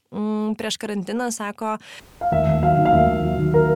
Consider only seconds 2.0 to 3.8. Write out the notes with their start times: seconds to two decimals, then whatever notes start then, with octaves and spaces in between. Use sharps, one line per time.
2.21 F5
2.32 D#2 E5
2.47 D#2
2.62 F#3 F5
2.77 D#3
2.85 F5
2.93 D#2 E5
3.07 D#2
3.23 F#3
3.38 D#3
3.54 A#4